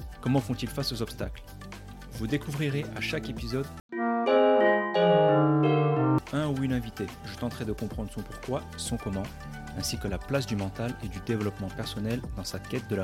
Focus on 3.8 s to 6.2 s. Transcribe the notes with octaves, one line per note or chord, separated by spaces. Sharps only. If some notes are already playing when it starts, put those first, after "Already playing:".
A#3 F4
C4 G#4 C5 D#5 G#5
G#3 F4
F3 G#4 C5 D#5 G#5
D#3
D3 D#4
G4 A#4 F5
C3 D#4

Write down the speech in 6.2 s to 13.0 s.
un ou une invitée. Je tenterai de comprendre son pourquoi, son comment, ainsi que la place du mental et du développement personnel dans sa quête de la